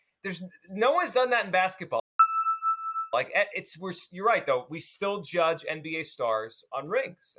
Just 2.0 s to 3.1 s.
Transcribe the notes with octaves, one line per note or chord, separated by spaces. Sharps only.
E6